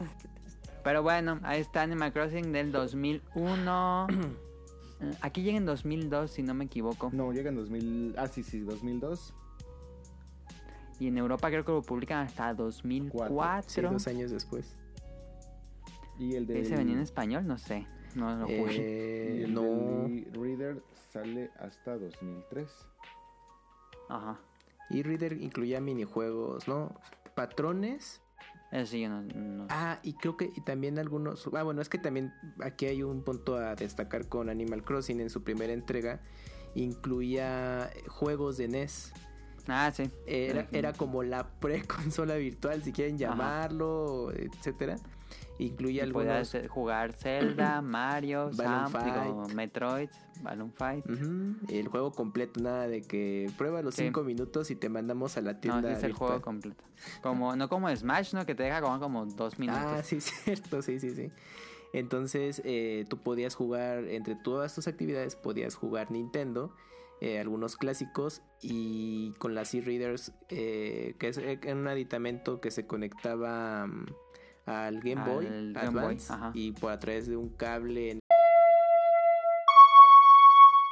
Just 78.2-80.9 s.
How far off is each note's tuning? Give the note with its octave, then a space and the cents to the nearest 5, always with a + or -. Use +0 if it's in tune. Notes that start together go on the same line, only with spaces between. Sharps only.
E5 +45
C#6 +0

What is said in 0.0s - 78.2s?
Pero bueno, ahí está Animal Crossing del 2001. Eh, Aquí llega en 2002, si no me equivoco. No, llega en 2000. Ah, sí, sí, 2002. Y en Europa creo que lo publican hasta Sí, 2004. dos años después. Y el de. ¿Ese venía en español? No sé. No lo jugué. Eh, y el no. de Reader sale hasta 2003. Ajá. Y Reader incluía minijuegos, ¿no? Patrones. Eso sí, yo no. no- Ah, y creo que y también algunos. Ah, bueno, es que también aquí hay un punto a destacar con Animal Crossing en su primera entrega. Incluía juegos de NES. Ah, sí. Era, era como la pre-consola virtual, si quieren Ajá. llamarlo, etcétera. Incluía Y algunos. jugar Zelda, Mario, Balloon Sam, digo, Fight. Metroid, Balloon Fight. El juego completo, nada de que prueba los Sí. 5 minutos y te mandamos a la No, tienda. ese es el juego completo. Como, no como Smash, ¿no? Que te deja como, como dos minutos. Ah, sí, cierto, sí, sí, sí. Entonces, eh, tú podías jugar, entre todas tus actividades, podías jugar Nintendo, eh, algunos clásicos, y con las e-readers, eh, que es eh, un aditamento que se conectaba mm, al Game Boy Al Game Boy, Advance, y por a través de un cable en